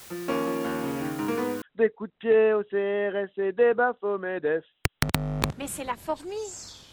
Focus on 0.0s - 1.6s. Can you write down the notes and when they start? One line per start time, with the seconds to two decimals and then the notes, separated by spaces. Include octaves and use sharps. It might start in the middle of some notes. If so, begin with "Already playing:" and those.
0.10 F3
0.28 D#2 A#3 C#4
0.46 F3
0.64 D#2
0.84 C#3
1.01 D#3
1.19 G#2
1.28 A#3
1.37 G#2 B3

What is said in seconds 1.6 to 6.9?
Des coups de pied au CRS et des baffes au MEDEF. Mais c'est la fourmi.